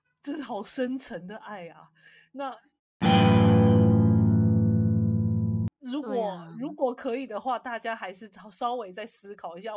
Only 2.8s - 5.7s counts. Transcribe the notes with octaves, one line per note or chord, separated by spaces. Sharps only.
F#2 A2 E3 F3 B4 G5